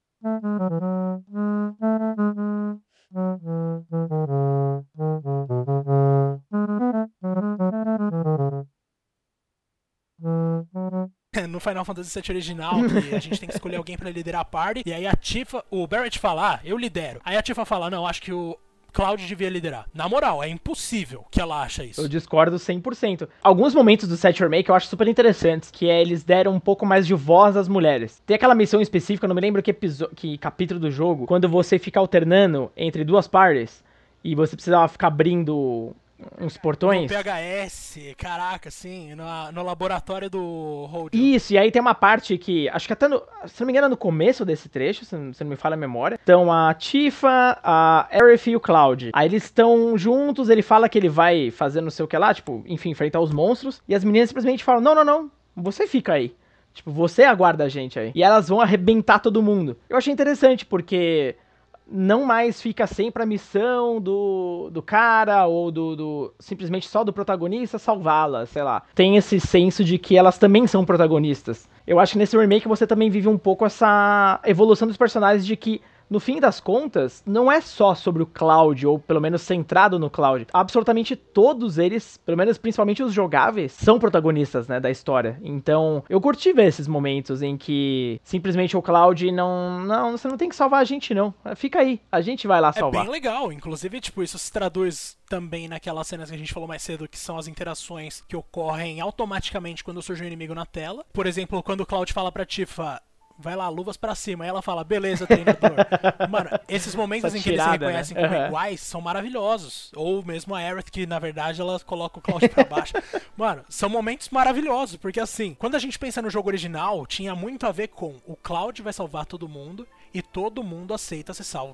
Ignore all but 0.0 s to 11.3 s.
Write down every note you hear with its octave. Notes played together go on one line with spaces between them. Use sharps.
A3
G#3
F#3
E3
F#3
G#3
A3
A3
G#3
G#3
F#3
E3
E3
D#3
C#3
D#3
C#3
B2
C#3
C#3
G#3
G#3
B3
A3
F#3
F#3
G#3
F#3
A3
A3
G#3
E3
D#3
C#3
C#3
E3
F#3
F#3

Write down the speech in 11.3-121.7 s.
no Final Fantasy VII original, que a gente tem que escolher alguém para liderar a party. E aí a Tifa, o Barrett fala, ah, eu lidero. Aí a Tifa fala, não, acho que o Cloud devia liderar. Na moral, é impossível que ela acha isso. Eu discordo 100%. Alguns momentos do set remake eu acho super interessantes, que é eles deram um pouco mais de voz às mulheres. Tem aquela missão específica, não me lembro que, que capítulo do jogo, quando você fica alternando entre duas parties e você precisava ficar abrindo uns portões. No PHS, caraca, assim, no, no laboratório do. Isso, e aí tem uma parte que, acho que até no, se não me engano, no começo desse trecho, se não, se não me falha a memória, então a Tifa, a Aerith e o Cloud. Aí eles estão juntos, ele fala que ele vai fazer não sei o que lá, tipo, enfim, enfrentar os monstros, e as meninas simplesmente falam, não, não, não, você fica aí. Tipo, você aguarda a gente aí. E elas vão arrebentar todo mundo. Eu achei interessante, porque não mais fica sempre a missão do, do cara ou do, do simplesmente só do protagonista salvá-la, sei lá. Tem esse senso de que elas também são protagonistas. Eu acho que nesse remake você também vive um pouco essa evolução dos personagens de que no fim das contas, não é só sobre o Cloud, ou pelo menos centrado no Cloud. Absolutamente todos eles, pelo menos principalmente os jogáveis, são protagonistas, né, da história. Então, eu curti ver esses momentos em que simplesmente o Cloud não. Não, você não tem que salvar a gente, não. Fica aí, a gente vai lá salvar. É bem legal, inclusive, tipo, isso se traduz também naquelas cenas que a gente falou mais cedo, que são as interações que ocorrem automaticamente quando surge um inimigo na tela. Por exemplo, quando o Cloud fala pra Tifa, vai lá, luvas para cima. Aí ela fala, beleza, treinador. Mano, esses momentos em que eles se reconhecem né? como uhum. iguais são maravilhosos. Ou mesmo a Aerith, que na verdade ela coloca o Cloud pra baixo. Mano, são momentos maravilhosos, porque assim, quando a gente pensa no jogo original, tinha muito a ver com o Cloud vai salvar todo mundo e todo mundo aceita ser salvo